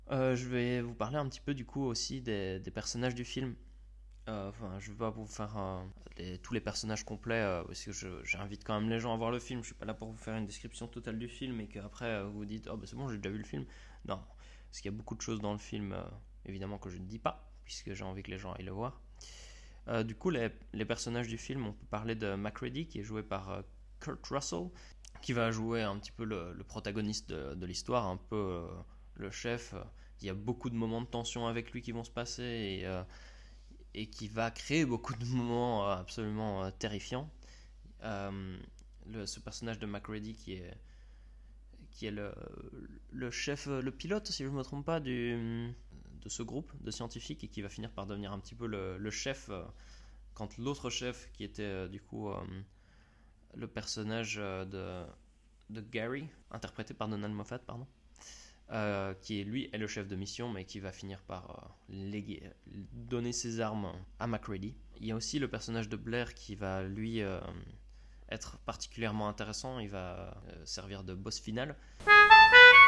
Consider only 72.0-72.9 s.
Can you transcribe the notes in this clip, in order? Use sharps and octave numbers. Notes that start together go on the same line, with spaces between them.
G#4
A5
B4
C#6